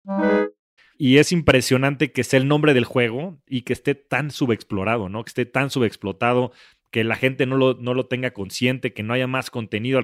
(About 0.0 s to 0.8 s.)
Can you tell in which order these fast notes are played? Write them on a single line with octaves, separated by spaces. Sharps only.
G3 G#3 D#4 B4 G#4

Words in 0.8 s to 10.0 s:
Y es impresionante que sea el nombre del juego y que esté tan subexplorado, ¿no? Que esté tan subexplotado, que la gente no lo, no lo tenga consciente, que no haya más contenido al